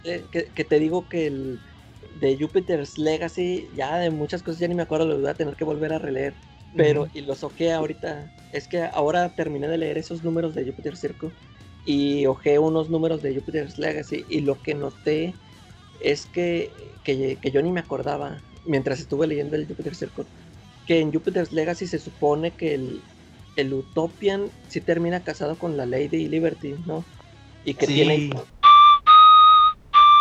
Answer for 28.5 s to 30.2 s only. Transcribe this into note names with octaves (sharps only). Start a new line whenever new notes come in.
D6
D#6
D6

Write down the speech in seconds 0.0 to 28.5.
que, que, que te digo que el de Jupiter's Legacy, ya de muchas cosas ya ni me acuerdo, lo voy a tener que volver a releer. Pero, y los ojeé ahorita, es que ahora terminé de leer esos números de Jupiter Circle y ojeé unos números de Jupiter's Legacy y lo que noté es que, que, que yo ni me acordaba mientras estuve leyendo el Jupiter Circle, que en Jupiter's Legacy se supone que el, el Utopian sí termina casado con la Lady Liberty, ¿no? Y que Sí. tiene